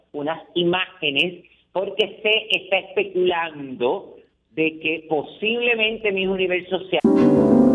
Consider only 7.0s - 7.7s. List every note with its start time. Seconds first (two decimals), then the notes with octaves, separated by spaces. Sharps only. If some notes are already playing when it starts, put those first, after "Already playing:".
7.04 G3 C#4 D#4
7.20 D3 B3 C#4
7.36 D2 B3
7.51 A#3 C4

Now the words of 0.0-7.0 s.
unas imágenes porque se está especulando de que posiblemente mi universo se